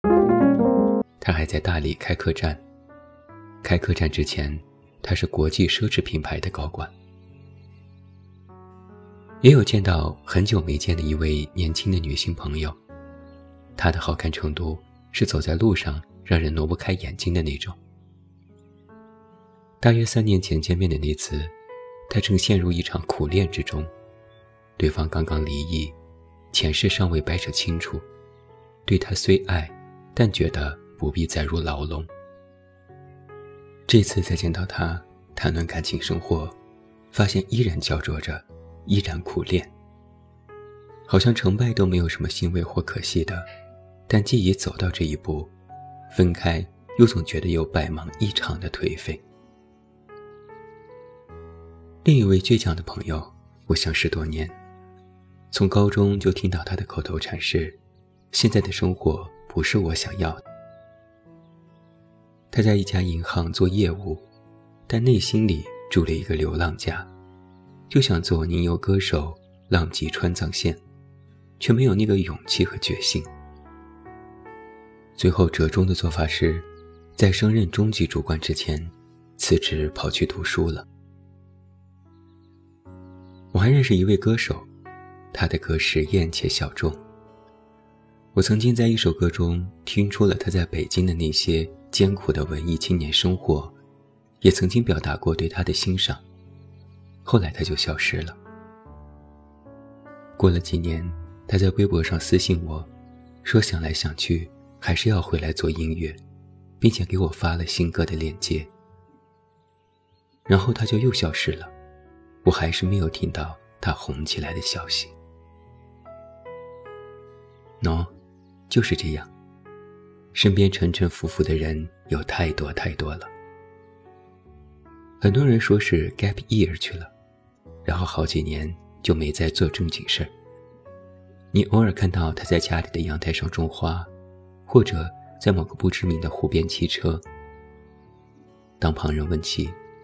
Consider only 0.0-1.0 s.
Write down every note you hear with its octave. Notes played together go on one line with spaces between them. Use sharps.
G#3 G#4
F4
G4
A#2
F4
G3 C#4
A#3
C4
G#3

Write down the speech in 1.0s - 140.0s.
他还在大理开客栈。开客栈之前，他是国际奢侈品牌的高管。也有见到很久没见的一位年轻的女性朋友，她的好看程度是走在路上让人挪不开眼睛的那种。大约三年前见面的那次，她正陷入一场苦恋之中，对方刚刚离异，前世尚未掰扯清楚，对她虽爱，但觉得不必再入牢笼。这次再见到她，谈论感情生活，发现依然焦灼着。依然苦练，好像成败都没有什么欣慰或可惜的，但既已走到这一步，分开又总觉得有百忙一场的颓废。另一位倔强的朋友，我相识多年，从高中就听到他的口头禅是：“现在的生活不是我想要的。”他在一家银行做业务，但内心里住了一个流浪家。就想做宁游歌手，浪迹川藏线，却没有那个勇气和决心。最后折中的做法是，在升任中级主管之前，辞职跑去读书了。我还认识一位歌手，他的歌实验且小众。我曾经在一首歌中听出了他在北京的那些艰苦的文艺青年生活，也曾经表达过对他的欣赏。后来他就消失了。过了几年，他在微博上私信我，说想来想去还是要回来做音乐，并且给我发了新歌的链接。然后他就又消失了，我还是没有听到他红起来的消息。喏，就是这样，身边沉沉浮浮的人有太多太多了。很多人说是 gap year 去了。然后好几年就没再做正经事儿。你偶尔看到他在家里的阳台上种花，或者在某个不知名的湖边骑车。当旁人问起，